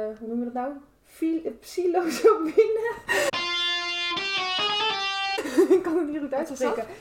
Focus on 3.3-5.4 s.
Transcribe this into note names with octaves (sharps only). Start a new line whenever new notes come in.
F4
G4
F#4
G#4
G#4
A4
G4